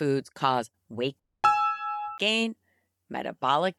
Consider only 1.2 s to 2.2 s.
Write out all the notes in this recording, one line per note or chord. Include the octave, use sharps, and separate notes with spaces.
G#5 E6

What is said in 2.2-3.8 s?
gain, metabolic